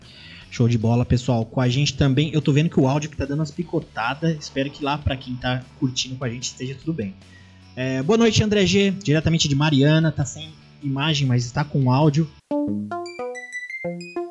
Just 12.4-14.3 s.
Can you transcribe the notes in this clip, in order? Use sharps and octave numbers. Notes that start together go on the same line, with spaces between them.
D4
G#2
F4
D7
B3
B6
B6
C7
F3
D#7
F4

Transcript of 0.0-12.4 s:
Show de bola, pessoal. Com a gente também, eu tô vendo que o áudio que tá dando umas picotadas. Espero que lá para quem tá curtindo com a gente esteja tudo bem. É, boa noite, André G, diretamente de Mariana. Tá sem imagem, mas está com áudio.